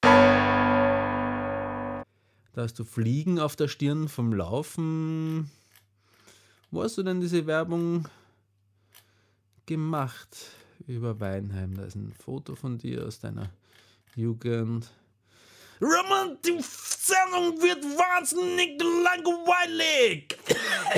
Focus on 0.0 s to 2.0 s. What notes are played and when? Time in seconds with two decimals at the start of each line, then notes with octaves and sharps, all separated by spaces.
0.03 G1 B3 A#4 C#5 A5 B5